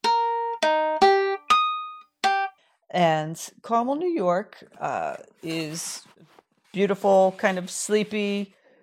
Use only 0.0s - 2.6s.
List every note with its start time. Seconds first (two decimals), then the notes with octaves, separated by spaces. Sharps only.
0.04 A#4
0.62 D#4
1.02 G4
1.50 D#6
2.24 G4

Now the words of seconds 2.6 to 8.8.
And Carmel, New York uh, is beautiful, kind of sleepy